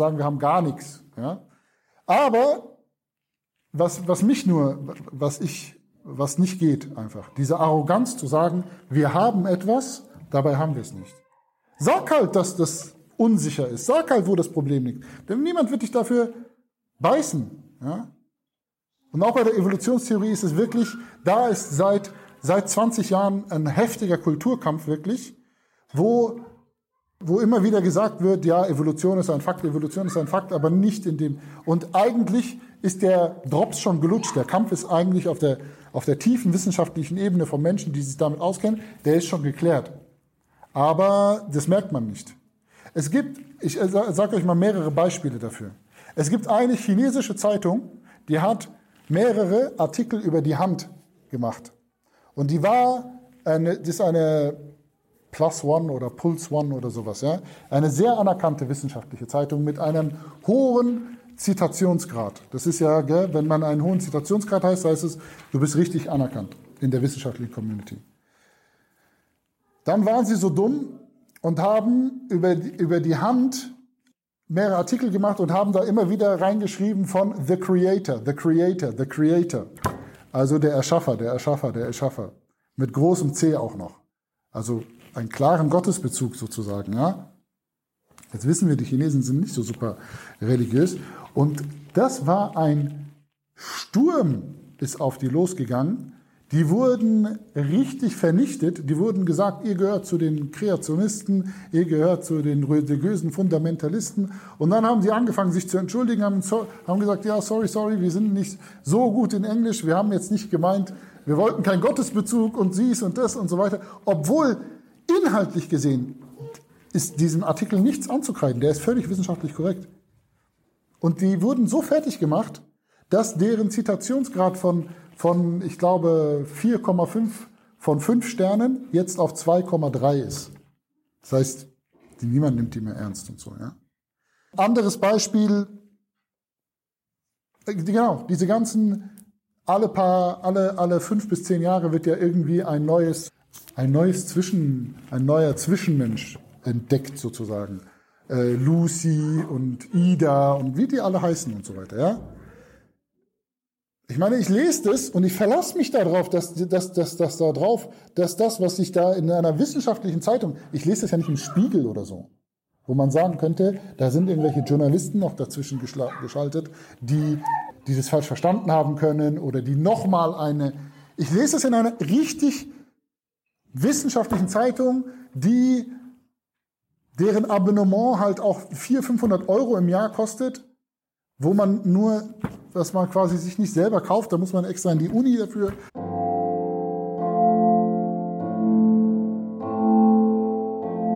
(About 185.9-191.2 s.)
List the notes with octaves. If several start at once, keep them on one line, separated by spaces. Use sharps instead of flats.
G2 D3 F3 C4
F3 A3 D4 F4
A2 A3 D4
A2 A3 C4
F3 A3 D#4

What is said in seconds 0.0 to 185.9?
sagen, wir haben gar nichts. Ja? Aber was, was mich nur, was ich, was nicht geht einfach, diese Arroganz zu sagen, wir haben etwas, dabei haben wir es nicht. Sag halt, dass das unsicher ist. Sag halt, wo das Problem liegt. Denn niemand wird dich dafür beißen. Ja? Und auch bei der Evolutionstheorie ist es wirklich, da ist seit, seit 20 Jahren ein heftiger Kulturkampf wirklich, wo, wo immer wieder gesagt wird, ja, Evolution ist ein Fakt, Evolution ist ein Fakt, aber nicht in dem. Und eigentlich ist der Drops schon gelutscht. Der Kampf ist eigentlich auf der, auf der tiefen wissenschaftlichen Ebene von Menschen, die sich damit auskennen, der ist schon geklärt. Aber das merkt man nicht. Es gibt, ich äh, sage euch mal mehrere Beispiele dafür. Es gibt eine chinesische Zeitung, die hat mehrere Artikel über die Hand gemacht. Und die war, eine, das ist eine Plus One oder Pulse One oder sowas, ja. Eine sehr anerkannte wissenschaftliche Zeitung mit einem hohen Zitationsgrad. Das ist ja, gell, wenn man einen hohen Zitationsgrad heißt, heißt es, du bist richtig anerkannt in der wissenschaftlichen Community. Dann waren sie so dumm und haben über die, über die Hand mehrere Artikel gemacht und haben da immer wieder reingeschrieben von The Creator, The Creator, The Creator. Also der Erschaffer, der Erschaffer, der Erschaffer. Mit großem C auch noch. Also einen klaren Gottesbezug sozusagen, ja. Jetzt wissen wir, die Chinesen sind nicht so super religiös. Und das war ein Sturm, ist auf die losgegangen. Die wurden richtig vernichtet. Die wurden gesagt, ihr gehört zu den Kreationisten, ihr gehört zu den religiösen Fundamentalisten. Und dann haben sie angefangen, sich zu entschuldigen, haben, haben gesagt, ja, sorry, sorry, wir sind nicht so gut in Englisch, wir haben jetzt nicht gemeint, wir wollten keinen Gottesbezug und dies und das und so weiter. Obwohl inhaltlich gesehen ist diesem Artikel nichts anzukreiden. Der ist völlig wissenschaftlich korrekt. Und die wurden so fertig gemacht, dass deren Zitationsgrad von von, ich glaube, 4,5 von 5 Sternen jetzt auf 2,3 ist. Das heißt, niemand nimmt die mehr ernst und so, ja. Anderes Beispiel, äh, genau, diese ganzen, alle paar, alle, alle fünf bis zehn Jahre wird ja irgendwie ein neues, ein neues Zwischen, ein neuer Zwischenmensch entdeckt sozusagen. Äh, Lucy und Ida und wie die alle heißen und so weiter, ja. Ich meine, ich lese das und ich verlasse mich darauf, dass, dass, dass, dass da drauf, dass das, was ich da in einer wissenschaftlichen Zeitung, ich lese das ja nicht im Spiegel oder so, wo man sagen könnte, da sind irgendwelche Journalisten noch dazwischen geschaltet, die, die das falsch verstanden haben können oder die nochmal eine, ich lese das in einer richtig wissenschaftlichen Zeitung, die, deren Abonnement halt auch 400, 500 Euro im Jahr kostet, wo man nur dass man quasi sich nicht selber kauft. Da muss man extra in die Uni dafür,